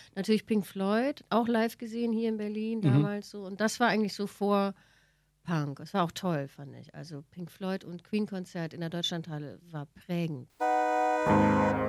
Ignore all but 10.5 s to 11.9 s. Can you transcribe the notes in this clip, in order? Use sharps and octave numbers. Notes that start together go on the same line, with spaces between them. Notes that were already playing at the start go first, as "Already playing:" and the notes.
D#4 B4 F#5
D#2 G#2 G#3 C4 A5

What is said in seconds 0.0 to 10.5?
Natürlich Pink Floyd auch live gesehen hier in Berlin Mhm. damals so. Und das war eigentlich so vor Punk. Es war auch toll, fand ich. Also Pink Floyd und Queen-Konzert in der Deutschlandhalle war prägend.